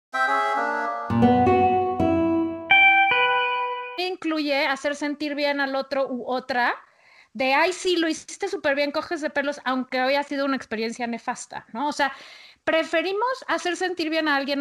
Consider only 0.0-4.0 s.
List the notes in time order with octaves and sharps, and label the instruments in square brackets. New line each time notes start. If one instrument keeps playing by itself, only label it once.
[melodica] C4 C5 E5 G5
C#4 G#4 E5
A#3 D4
[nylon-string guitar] A#2
B3
F#4
E4
[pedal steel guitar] G5
B4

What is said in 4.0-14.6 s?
incluye hacer sentir bien al otro u otra de, ay, sí, lo hiciste súper bien, coges de pelos, aunque haya sido una experiencia nefasta, ¿no? O sea, preferimos hacer sentir bien a alguien